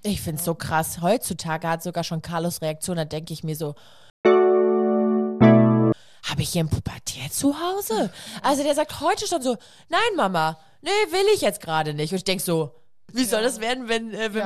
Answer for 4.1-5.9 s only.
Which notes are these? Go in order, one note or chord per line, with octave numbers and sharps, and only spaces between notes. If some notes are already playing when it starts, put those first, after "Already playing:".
A3 F#4 D5
B2 A3 E4 D5